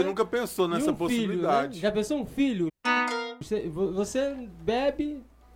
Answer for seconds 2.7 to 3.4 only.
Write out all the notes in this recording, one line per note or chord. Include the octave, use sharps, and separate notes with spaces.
B3 D#4
A#4 F5